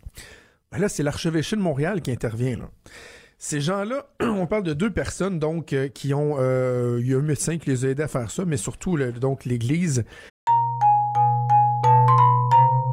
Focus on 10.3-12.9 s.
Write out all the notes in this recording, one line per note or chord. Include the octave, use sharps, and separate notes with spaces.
B2 A#5
G#5
B2 G#5
G#5
B2 A5
C6
B5
C3 A#5